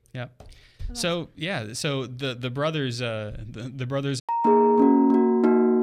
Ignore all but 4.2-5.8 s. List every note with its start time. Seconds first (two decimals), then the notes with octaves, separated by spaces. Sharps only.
4.29 A#5
4.44 A#3 D#4 G#4 A#5
4.78 A#3 C#4 F#4
5.10 A#3 F#4
5.44 A#3 D#4 F#4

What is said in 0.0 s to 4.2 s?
Yep. So yeah, so the the brothers, uh, the, the brothers